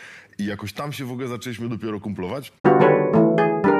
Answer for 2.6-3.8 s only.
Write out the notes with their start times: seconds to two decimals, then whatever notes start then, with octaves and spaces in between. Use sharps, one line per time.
2.64 D3 G3 B3 F4 F#4
2.80 D#3 G3 A4 B4 C#5
3.14 E3 A3
3.38 G#4
3.64 G3 D4 A#4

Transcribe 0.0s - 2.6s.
I jakoś tam się w ogóle zaczęliśmy dopiero kumplować.